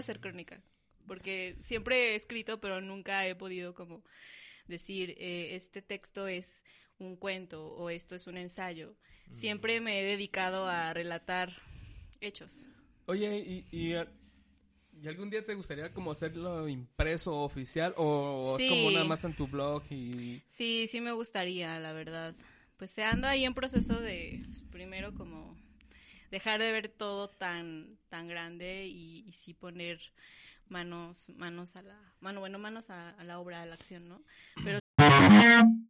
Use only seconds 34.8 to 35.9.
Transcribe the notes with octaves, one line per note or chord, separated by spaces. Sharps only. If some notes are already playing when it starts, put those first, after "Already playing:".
D3
C#3
F#2
G#2
A#3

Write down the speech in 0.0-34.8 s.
ser crónica, porque siempre he escrito, pero nunca he podido como decir eh, este texto es un cuento o esto es un ensayo. Mm. Siempre me he dedicado a relatar hechos. Oye, ¿y, y, y algún día te gustaría como hacerlo impreso oficial o Sí. es como nada más en tu blog y... Sí, sí me gustaría, la verdad. Pues se ando ahí en proceso de pues, primero como dejar de ver todo tan tan grande y, y sí poner manos manos a la mano bueno manos a, a la obra a la acción no pero